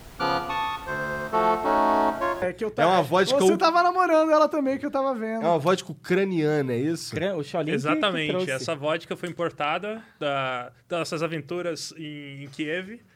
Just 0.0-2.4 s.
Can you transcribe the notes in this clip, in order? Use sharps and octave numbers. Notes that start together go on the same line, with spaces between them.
C#3 F3 B3 D6 F6 F#6
A5 C#6 D#6
D2 C5
F3 A3 F#4 A4
A3 C#4 D#4 F#4
F4 C#5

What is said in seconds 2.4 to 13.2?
É que eu É tava. uma vodka Você tava namorando ela também, que eu tava vendo. É uma vodka ucraniana, é isso? O Cholinho que- que Exatamente. trouxe. Essa vodka foi importada da, das nossas aventuras em, em Kiev